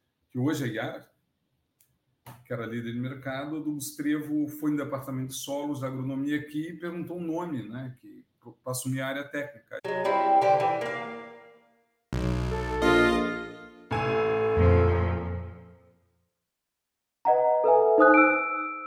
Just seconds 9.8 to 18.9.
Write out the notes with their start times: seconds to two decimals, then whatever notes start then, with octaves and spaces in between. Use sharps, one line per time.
9.85 F#3 G#3
10.04 G3 C4 E4
10.42 D3 G4 C5
10.60 E3
10.81 A#3 F5
12.13 B1
12.50 A4
12.82 A#1 F4 D#5
13.91 A1 A4 G#5 E6
14.56 F2 A#2 F3 C4
17.25 B4 D#5 F#5 A#5
17.64 A4 B4 E5 G#5
17.98 D#4 C5 D#6 F#6
18.14 E6 D7